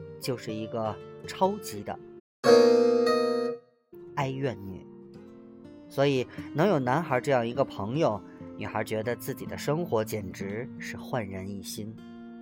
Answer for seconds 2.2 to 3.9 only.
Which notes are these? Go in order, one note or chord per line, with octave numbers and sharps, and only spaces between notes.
B2 A#3 D#4 C#5
D#5